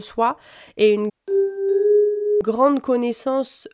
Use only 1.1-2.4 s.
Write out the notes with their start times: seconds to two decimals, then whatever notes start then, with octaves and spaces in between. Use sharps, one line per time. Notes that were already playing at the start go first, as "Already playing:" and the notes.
1.28 G4
1.69 G#4